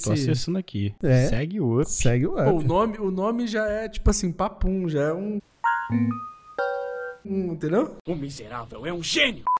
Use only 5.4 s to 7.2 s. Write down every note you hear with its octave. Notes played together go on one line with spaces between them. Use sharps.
A#5 C6 F6 F#6 G#6
A2 A#3 B3
D#6
B4 C#5 G5 F6 G6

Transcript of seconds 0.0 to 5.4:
Tô acessando aqui. É. Segue o Up. Segue o Up. Pô, o nome, o nome já é tipo assim, papum, já é um,